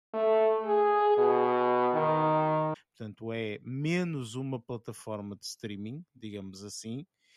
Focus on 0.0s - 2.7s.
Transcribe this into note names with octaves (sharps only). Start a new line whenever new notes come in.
A3
G#4
B2
D#3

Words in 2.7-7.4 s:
Portanto, é menos uma plataforma de streaming, digamos assim.